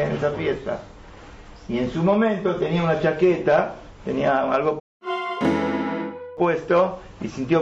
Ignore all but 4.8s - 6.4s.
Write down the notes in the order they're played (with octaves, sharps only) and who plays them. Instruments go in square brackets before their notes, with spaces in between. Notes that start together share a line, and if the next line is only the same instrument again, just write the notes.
[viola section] F#4 F5 C6
[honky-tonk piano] F2 E3 [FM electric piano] G#3 C#4 A4 [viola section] B4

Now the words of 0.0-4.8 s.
en esa fiesta. Y en su momento tenía una chaqueta, tenía algo